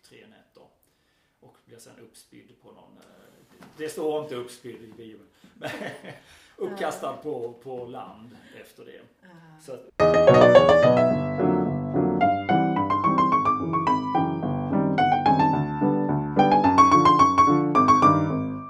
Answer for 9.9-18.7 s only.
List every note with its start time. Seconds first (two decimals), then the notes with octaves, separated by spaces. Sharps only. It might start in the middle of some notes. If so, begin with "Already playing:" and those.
10.00 E2 D#5
10.14 D#5
10.27 B2 F#3 B3 C#5
10.34 D#5
10.41 D5
10.55 E2 C#5
10.69 D5
10.83 B2 F#3 B3 D#5
10.97 E5
11.10 G1
11.38 F2 D3 F#3 A#3
11.66 G1
11.94 F2 D3 F#3 A#3
12.21 G2 F5
12.49 E3 G3 C4 F#5
12.76 G2 B5
12.90 C6
13.04 E3 G3 C4 C#6
13.18 C6
13.32 G#1 C#6
13.45 D6
13.59 F#2 C#3 E3
13.73 C#6
13.87 G#1 B5
14.15 F#2 C#3 E3 G5
14.43 G1
14.70 F#2 D#3 G3 C4
14.98 G1 F#5
15.12 G5
15.25 F#2 D#3 G3 C4 G#5
15.39 A5
15.53 D2
15.81 D3 G3 B3
16.09 D2
16.36 D3 G3 B3 G5
16.52 G#5
16.64 F#2 A5
16.78 C#6
16.91 D3 F3 C#6
17.05 C6
17.19 F#2 C#6
17.38 C#6
17.47 D3 F3
17.75 G#1 D6
17.88 C#6
18.02 G2 D#3 D6
18.30 G#1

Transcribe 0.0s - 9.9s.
tre nätter. Och blir sen uppspydd på någon... eh, Det står inte uppspydd i Bibeln. Men uppkastad på, på land efter det. Så